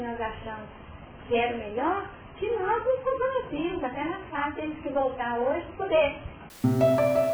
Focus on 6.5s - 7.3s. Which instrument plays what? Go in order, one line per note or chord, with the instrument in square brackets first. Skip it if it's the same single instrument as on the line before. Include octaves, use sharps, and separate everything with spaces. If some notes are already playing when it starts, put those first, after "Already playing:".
[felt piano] C3
E5
D5
E5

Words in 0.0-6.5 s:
nós achamos que era o melhor, que nós nos comprometemos, até na fase temos que voltar hoje poder